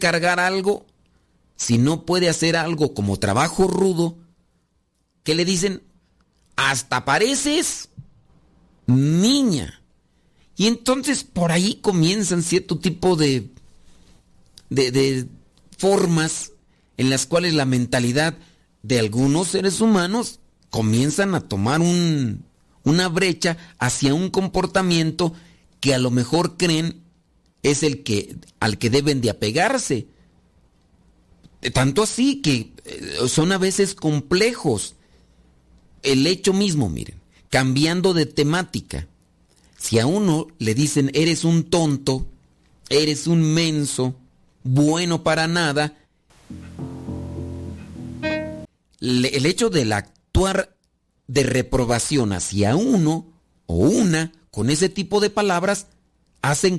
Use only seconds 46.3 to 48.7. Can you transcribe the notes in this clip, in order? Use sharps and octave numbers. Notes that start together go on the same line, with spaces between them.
F1
F2 C3 F3
F1
F2 C3 F3
E1
E2 B2
E1 D#4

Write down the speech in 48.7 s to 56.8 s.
el hecho del actuar de reprobación hacia uno o una con ese tipo de palabras hacen